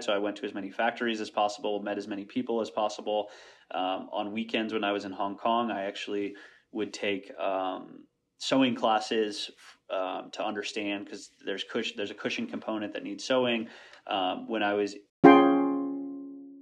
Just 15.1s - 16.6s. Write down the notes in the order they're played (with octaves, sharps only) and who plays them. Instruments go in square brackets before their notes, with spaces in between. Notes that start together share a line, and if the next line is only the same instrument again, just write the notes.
[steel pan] C#4 F4 G#4 G5 C6